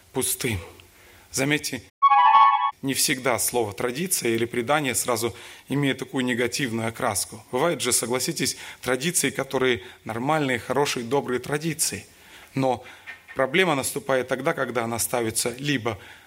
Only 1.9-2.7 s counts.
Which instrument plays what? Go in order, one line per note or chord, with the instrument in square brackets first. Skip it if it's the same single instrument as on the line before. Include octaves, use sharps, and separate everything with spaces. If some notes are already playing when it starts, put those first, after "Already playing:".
[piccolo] C#6
G#5
B5
A5
C#6